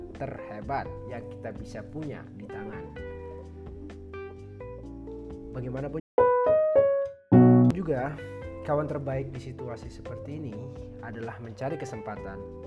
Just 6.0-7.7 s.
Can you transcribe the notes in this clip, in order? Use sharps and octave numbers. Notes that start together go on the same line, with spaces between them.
B4
D#5
C#5
B1 B2 F#3 F#4